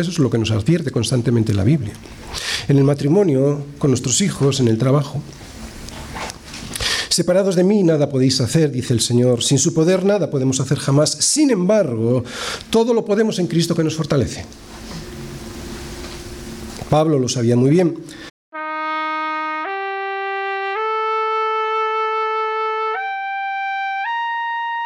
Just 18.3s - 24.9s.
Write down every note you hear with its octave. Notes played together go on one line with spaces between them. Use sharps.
D#4
G4
A4
G5
A#5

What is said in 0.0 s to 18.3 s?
Eso es lo que nos advierte constantemente la Biblia. En el matrimonio, con nuestros hijos, en el trabajo. Separados de mí nada podéis hacer, dice el Señor. Sin su poder nada podemos hacer jamás. Sin embargo, todo lo podemos en Cristo que nos fortalece. Pablo lo sabía muy bien.